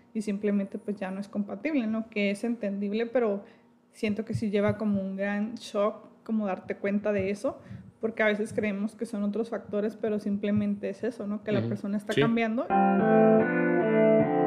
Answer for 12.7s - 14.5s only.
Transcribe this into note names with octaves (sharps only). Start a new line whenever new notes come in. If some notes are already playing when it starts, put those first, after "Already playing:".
Already playing: G3 C4 F4
E3 A3 C4
F3 B3 D4 F4
E3 A3 D4 E4
D3 F3 C4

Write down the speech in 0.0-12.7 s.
y simplemente pues ya no es compatible, ¿no? Que es entendible, pero siento que sí lleva como un gran shock como darte cuenta de eso, porque a veces creemos que son otros factores, pero simplemente es eso, ¿no? Que la persona está cambiando